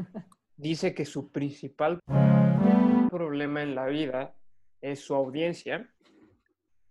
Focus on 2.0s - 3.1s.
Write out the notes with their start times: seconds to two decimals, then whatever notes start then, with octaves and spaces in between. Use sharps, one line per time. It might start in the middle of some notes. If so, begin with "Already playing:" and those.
2.10 C#3 F3 G#3
2.59 G3 A3 B3